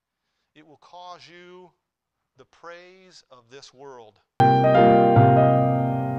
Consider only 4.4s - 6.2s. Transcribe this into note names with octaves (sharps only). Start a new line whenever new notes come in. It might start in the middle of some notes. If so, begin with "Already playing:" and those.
Already playing: C3 G3 A#3 F4 G5
D#5
G3 A#3 F4 F5
C3 F5
D#5